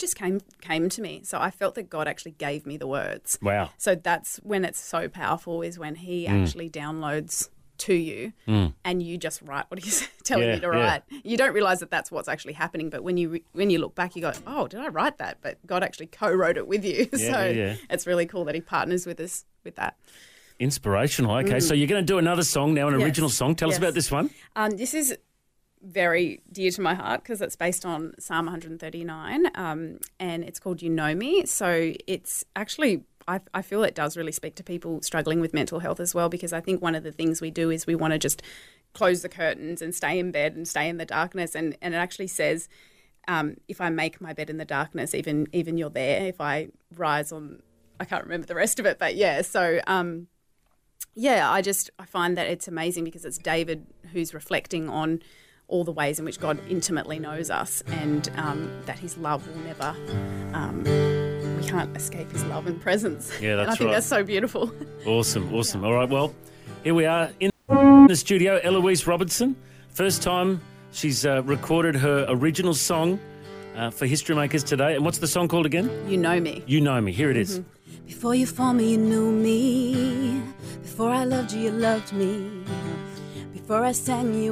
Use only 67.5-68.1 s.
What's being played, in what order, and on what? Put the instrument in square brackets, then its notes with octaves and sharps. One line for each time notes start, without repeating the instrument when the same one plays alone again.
[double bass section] C#4